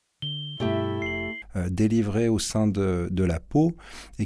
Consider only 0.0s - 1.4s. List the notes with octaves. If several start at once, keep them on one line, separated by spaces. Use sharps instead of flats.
D3 G7
G2 B2 A3 E4 G4 E5
F1 C7 F#7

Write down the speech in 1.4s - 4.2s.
délivrés au sein de, de, la peau et